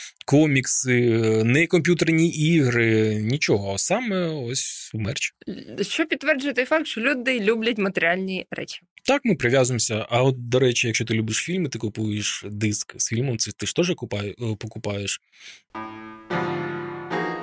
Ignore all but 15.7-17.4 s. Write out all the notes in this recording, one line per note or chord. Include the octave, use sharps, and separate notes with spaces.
A2
G#2 B2 D3 F3 G3
E3 F3 A#3 D#4 F#4 G#4